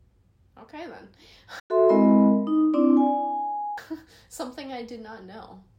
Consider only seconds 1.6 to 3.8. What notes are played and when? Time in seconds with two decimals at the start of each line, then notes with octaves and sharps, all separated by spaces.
1.70 F#4 A4 E5 C6
1.89 G#3 C4 E4 A#4 D#5 B5
2.47 D#4
2.74 C4 D4 E4 D5
2.97 G#5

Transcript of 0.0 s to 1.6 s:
Okay then,